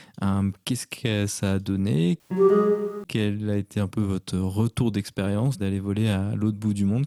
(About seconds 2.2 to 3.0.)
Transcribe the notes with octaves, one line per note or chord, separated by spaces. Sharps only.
F#3
G4
G#3 G#4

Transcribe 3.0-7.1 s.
Quel a été un peu votre retour d'expérience d'aller voler à l'autre bout du monde